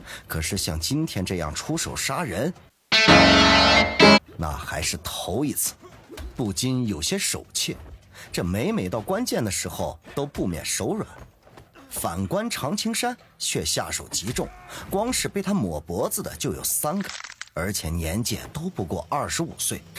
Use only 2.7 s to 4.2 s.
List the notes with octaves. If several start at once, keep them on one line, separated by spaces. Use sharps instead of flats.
A3
F#1 C#2 A3
C7
F#2 G#3 C#4 E4